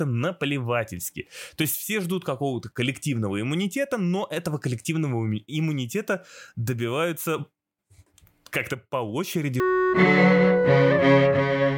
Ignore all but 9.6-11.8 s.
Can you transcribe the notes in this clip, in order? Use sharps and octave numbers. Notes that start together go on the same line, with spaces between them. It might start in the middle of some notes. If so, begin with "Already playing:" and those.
Already playing: F#4
D3 F#3 F#4
A4
B4
B4
C#3 F3
D5
C#3 C#5
C#3
C#5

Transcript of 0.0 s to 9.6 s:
наплевательски. То есть все ждут какого-то коллективного иммунитета, но этого коллективного иммунитета добиваются как-то по очереди,